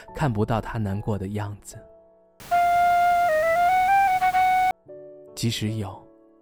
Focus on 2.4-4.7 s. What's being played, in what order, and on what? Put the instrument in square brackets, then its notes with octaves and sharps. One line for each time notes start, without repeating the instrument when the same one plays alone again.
[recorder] F5
D#5
E5
F5
F#5
G5
F#5
F#5
F#5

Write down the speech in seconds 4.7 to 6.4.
即使有，